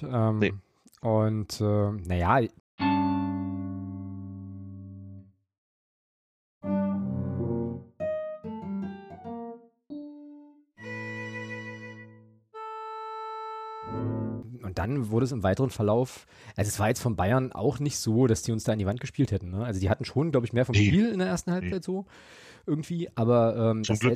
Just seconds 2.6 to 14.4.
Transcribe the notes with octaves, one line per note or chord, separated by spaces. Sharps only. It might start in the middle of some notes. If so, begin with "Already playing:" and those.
G2 C#4 D4 A5
G2 D4
F#2 C3
A#2 A#3
D#5
A3
G3
G4
F#5
A#3
D4
A2 B4
A4
G#1 A2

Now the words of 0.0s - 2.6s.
Ähm, nee. Und äh, naja,